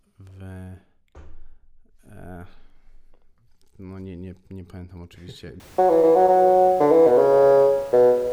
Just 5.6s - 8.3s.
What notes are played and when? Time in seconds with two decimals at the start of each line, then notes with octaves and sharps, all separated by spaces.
5.78 F#3
5.90 E3
6.03 E3
6.16 F#3
6.28 F#3
6.80 D3
6.91 E3
7.07 B2
7.17 C#3
7.93 B2